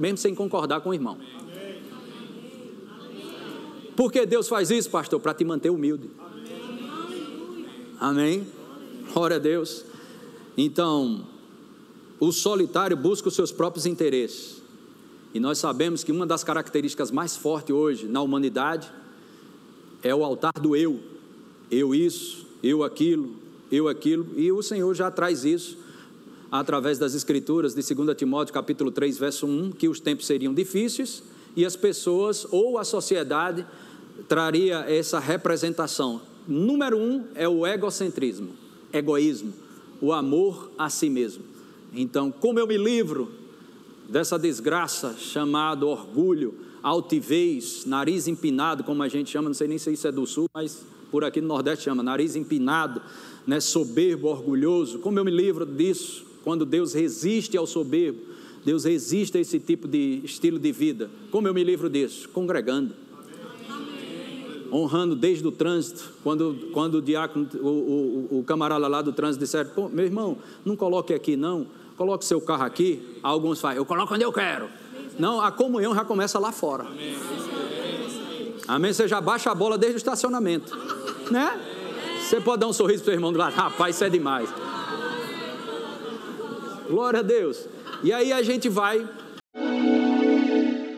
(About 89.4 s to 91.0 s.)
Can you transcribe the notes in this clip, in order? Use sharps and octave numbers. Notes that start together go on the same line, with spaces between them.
B3 C#4 D#4 A4 F#5